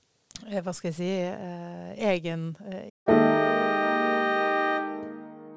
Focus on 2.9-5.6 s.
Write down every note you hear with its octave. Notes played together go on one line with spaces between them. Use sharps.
D#3 G#3 A#3 G4 A4 D#5 E5